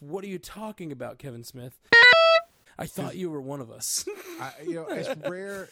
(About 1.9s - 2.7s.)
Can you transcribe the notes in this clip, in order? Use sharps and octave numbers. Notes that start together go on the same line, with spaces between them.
A#4
B4
E5